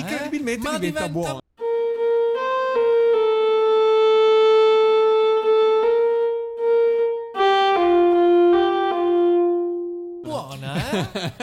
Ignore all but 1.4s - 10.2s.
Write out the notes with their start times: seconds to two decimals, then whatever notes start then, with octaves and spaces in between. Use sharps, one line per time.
1.59 A#4
1.98 A#4
2.37 C5
2.75 A#4
3.14 A4
5.44 A4
5.83 A#4
6.60 A#4
7.37 G4
7.76 F4
8.14 F4
8.53 G4
8.91 F4